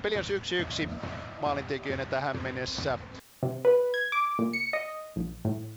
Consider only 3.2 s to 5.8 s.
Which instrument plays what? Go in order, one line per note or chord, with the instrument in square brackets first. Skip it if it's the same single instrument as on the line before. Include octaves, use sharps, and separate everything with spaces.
[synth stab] C3
B4
G#6
D6
A#2
C#7
D#5
A#1
A2